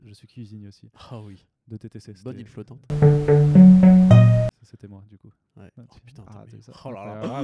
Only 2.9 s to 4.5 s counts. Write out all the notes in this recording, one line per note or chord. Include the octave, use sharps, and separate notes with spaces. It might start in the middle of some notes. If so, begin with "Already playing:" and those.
Already playing: D3
D3
D3
F#3
F#3
A#2 D#5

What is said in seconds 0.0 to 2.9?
je, je suis cuisinier aussi Ah oui. De TTC. Bonne île flottante.